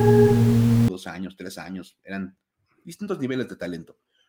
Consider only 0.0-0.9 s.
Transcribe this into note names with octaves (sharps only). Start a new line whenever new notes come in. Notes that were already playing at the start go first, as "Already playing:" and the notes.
Already playing: A#2 G#4
A#2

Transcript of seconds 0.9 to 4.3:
dos años, tres años, eran distintos niveles de talento.